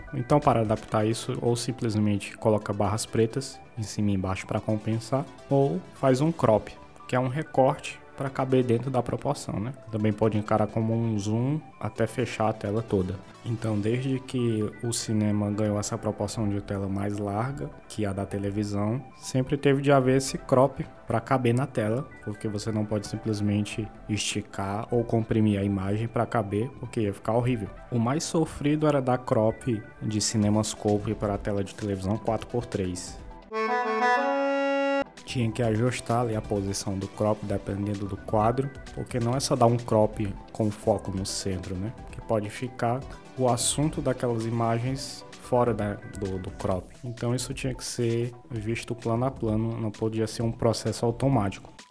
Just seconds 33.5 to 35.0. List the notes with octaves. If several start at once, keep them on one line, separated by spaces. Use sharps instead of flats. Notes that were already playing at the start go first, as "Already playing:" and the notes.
A3
B3
A3
B3
C#4